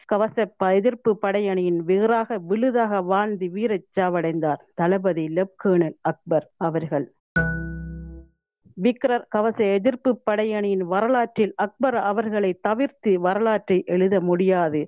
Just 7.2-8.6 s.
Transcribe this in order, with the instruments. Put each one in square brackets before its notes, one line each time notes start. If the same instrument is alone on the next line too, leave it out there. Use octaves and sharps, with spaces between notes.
[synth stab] C2 E3 [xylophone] F#6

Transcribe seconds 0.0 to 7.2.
கவச எதிர்ப்பு படையணியின் வேறாக விழுதாக வாழ்ந்து வீரச்சாவடைந்தார் தளபதி லெப்டினல் அக்பர் அவர்கள்.